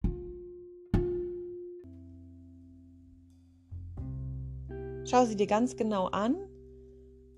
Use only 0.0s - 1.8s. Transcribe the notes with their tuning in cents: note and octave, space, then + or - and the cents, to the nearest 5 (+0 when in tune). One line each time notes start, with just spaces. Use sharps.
F4 +25
F4 +20